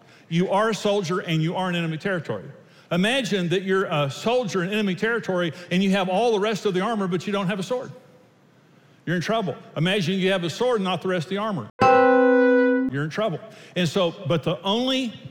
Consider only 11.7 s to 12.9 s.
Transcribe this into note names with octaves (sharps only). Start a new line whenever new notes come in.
C4 B4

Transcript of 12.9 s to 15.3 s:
You're in trouble. And so, but the only